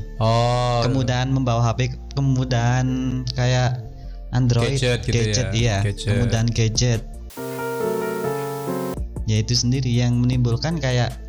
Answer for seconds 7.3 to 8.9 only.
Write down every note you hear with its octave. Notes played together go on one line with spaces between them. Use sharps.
C3 A#4
A#4
F#3 A3 A4
A#4
C#3 A4
F#3 C4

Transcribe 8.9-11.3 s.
Ya itu sendiri yang menimbulkan kayak